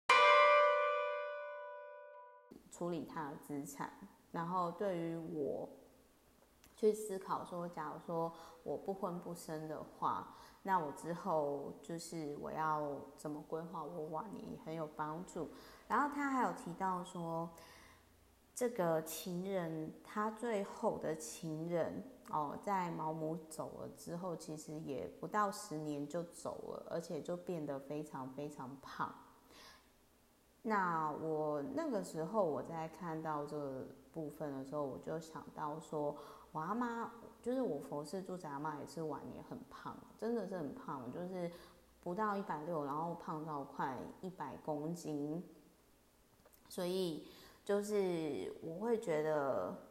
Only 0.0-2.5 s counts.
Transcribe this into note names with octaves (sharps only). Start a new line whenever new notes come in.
B4 C5 D5 B5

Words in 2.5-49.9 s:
处理他的资产，然后对于我去思考说，假如说我不婚不生的话。那我之后就是我要怎么规划我晚年很有帮助。然后他还有提到说，这个情人他最后的情人哦，在毛姆走了之后，其实也不到十年就走了，而且就变得非常非常胖。那我那个时候我在看到这部分的时候，我就想到说，我阿妈就是我佛寺住宅阿妈也是晚年很胖，真的是很胖，就是不到一百六，然后胖到快一百公斤，所以。就是我会觉得